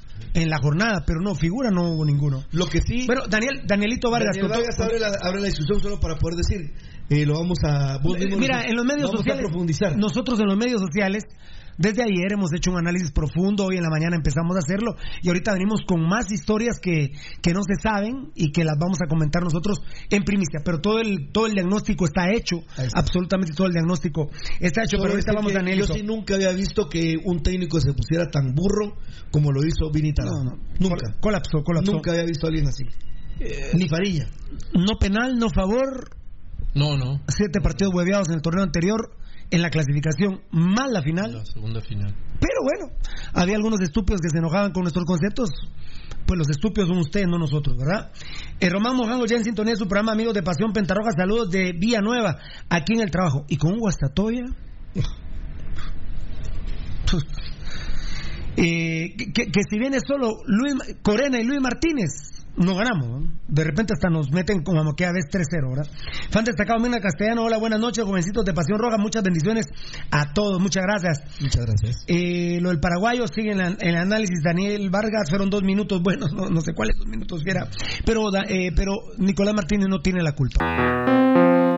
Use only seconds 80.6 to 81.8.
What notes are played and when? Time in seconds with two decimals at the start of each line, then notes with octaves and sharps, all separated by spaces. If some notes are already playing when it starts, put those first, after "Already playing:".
Already playing: E2
80.78 B2
81.07 C4
81.35 F3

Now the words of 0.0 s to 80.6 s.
en la jornada, pero no, figura no hubo ninguno. Lo que sí. Pero Daniel, Danielito Vargas, Daniel Vargas abre, la, abre la discusión solo para poder decir. Eh, lo vamos a. vos mismo Mira, nos- en los medios vamos sociales, A profundizar. nosotros en los medios sociales, desde ayer hemos hecho un análisis profundo, hoy en la mañana empezamos a hacerlo y ahorita venimos con más historias que, que no se saben y que las vamos a comentar nosotros en primicia, pero todo el todo el diagnóstico está hecho, absolutamente todo el diagnóstico está hecho, pero ahorita decir vamos a. Yo sí nunca había visto que un técnico se pusiera tan burro como lo hizo Vini Tarado. No, no. Nunca. Colapsó, colapsó. Nunca había visto a alguien así. Ni Farilla. No penal, no favor, No, no. siete partidos hueveados en el torneo anterior, en la clasificación, mal la final. La segunda final. Pero bueno, había algunos estúpidos que se enojaban con nuestros conceptos. Pues los estúpidos son ustedes, no nosotros, ¿verdad? Eh, Román Mojango ya en sintonía de su programa Amigos de Pasión Pentarroja. Saludos de Vía Nueva, aquí en el trabajo. ¿Y con un Guastatoya? Eh, que, que- que si viene solo Luis Corena y Luis Martínez, no ganamos. ¿no? De repente hasta nos meten como que a veces 3-0, ¿verdad? Fan destacado Mina Castellano, hola, buenas noches, jovencitos de Pasión Roja, muchas bendiciones a todos, muchas gracias. Muchas gracias. Eh, lo del paraguayo sigue en, la- en el análisis. Daniel Vargas fueron dos minutos buenos, no, no sé cuáles dos minutos era. Pero, da- eh, pero Nicolás Martínez no tiene la culpa.